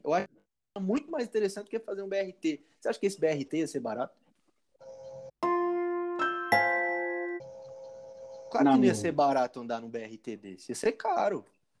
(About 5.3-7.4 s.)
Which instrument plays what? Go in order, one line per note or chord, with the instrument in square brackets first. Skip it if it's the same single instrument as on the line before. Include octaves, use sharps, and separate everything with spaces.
[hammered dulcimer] F4 [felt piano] C6
[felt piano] E6 G6
[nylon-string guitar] C5 F5 A5 [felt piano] G#5 [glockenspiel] B6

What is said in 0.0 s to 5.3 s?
Eu acho muito mais interessante que fazer um BRT. Você acha que esse BRT ia ser barato?